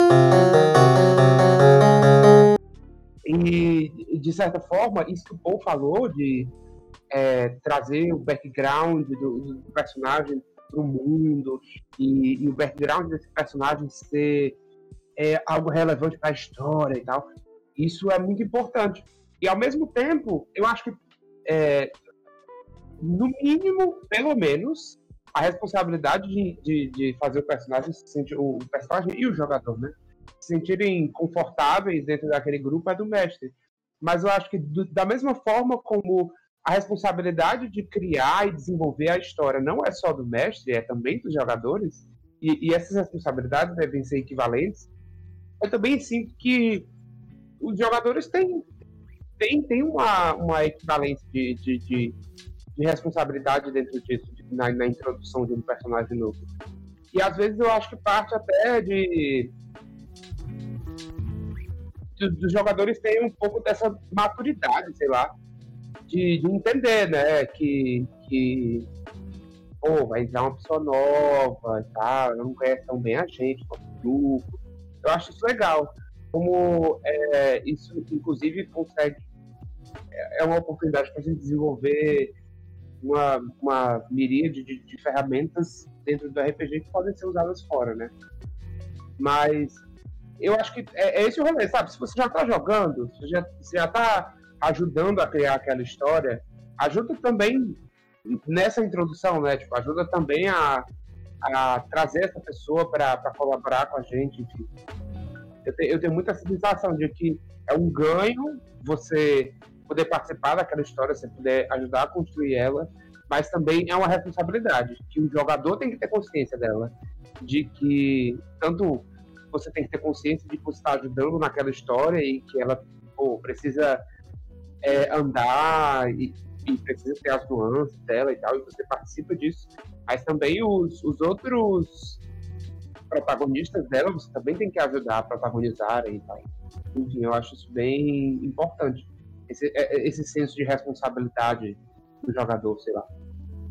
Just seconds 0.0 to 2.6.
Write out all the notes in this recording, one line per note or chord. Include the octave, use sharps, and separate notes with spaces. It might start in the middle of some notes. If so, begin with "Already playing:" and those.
Already playing: F4
C3
F#3
D#3
C3 F#4
F#3
C3
F#3
C#3
G#3
C#3
G#3